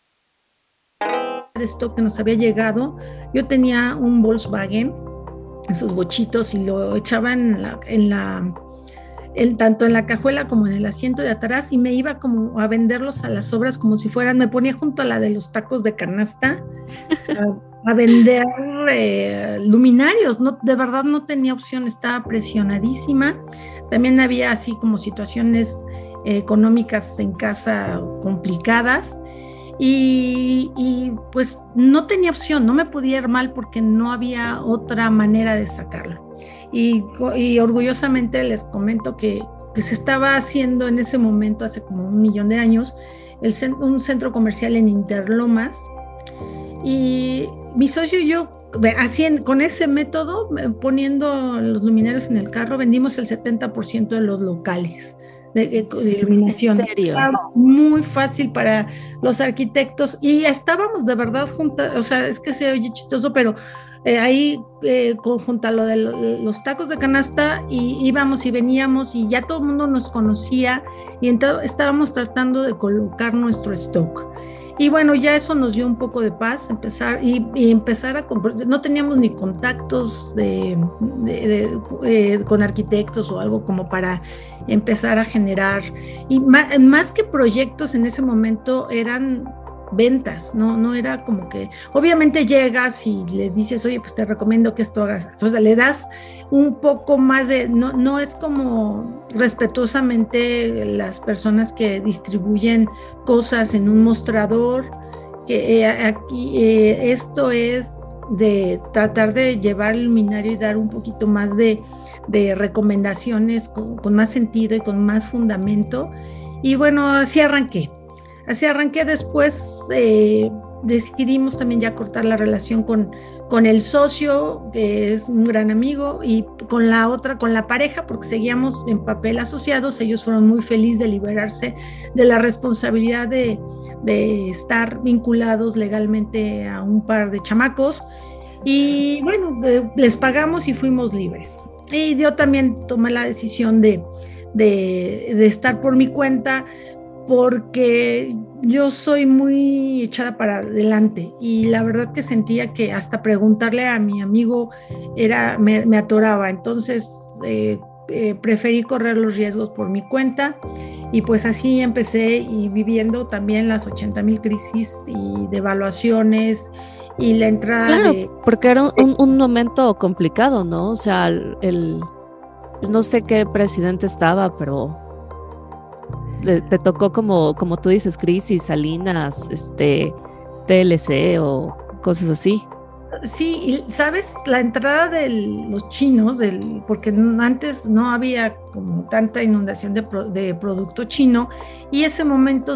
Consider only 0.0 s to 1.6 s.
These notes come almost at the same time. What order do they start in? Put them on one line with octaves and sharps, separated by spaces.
G#3 E3 B3 C4